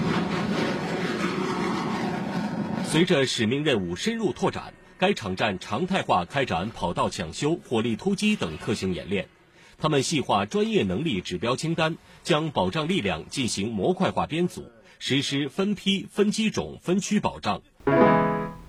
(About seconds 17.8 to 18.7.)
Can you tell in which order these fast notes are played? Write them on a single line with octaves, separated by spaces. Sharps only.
C#3 E4 B3 G#3 E3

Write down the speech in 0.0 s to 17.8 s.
随着使命任务深入拓展，该场站常态化开展跑道抢修、火力突击等特型演练。他们细化专业能力指标清单，将保障力量进行模块化编组，实施分批、分机种、分区保障，